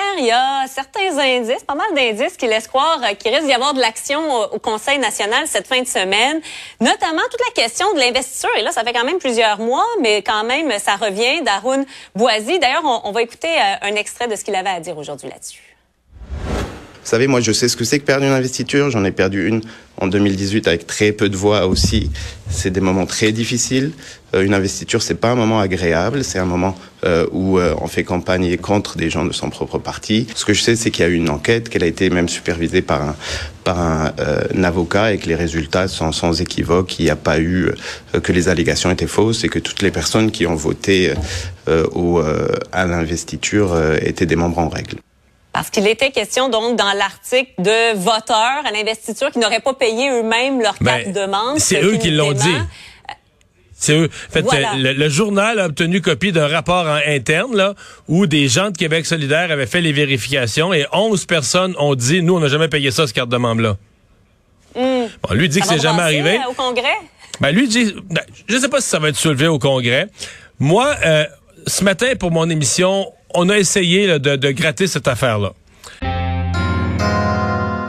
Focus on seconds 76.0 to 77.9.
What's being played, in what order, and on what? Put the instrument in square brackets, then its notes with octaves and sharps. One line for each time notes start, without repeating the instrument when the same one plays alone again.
[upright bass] F2 [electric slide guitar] C4 G4
[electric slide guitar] G#2 B2 F#3 [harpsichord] F4
[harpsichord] G#3 C5 [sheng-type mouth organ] B3 F4 F5